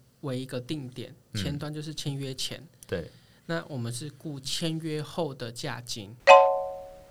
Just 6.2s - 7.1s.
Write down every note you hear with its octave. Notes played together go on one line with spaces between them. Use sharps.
C#5 D#5 F#5 A5 C6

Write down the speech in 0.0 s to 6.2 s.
为一个定点，前端就是签约前。对，那我们是顾签约后的价金。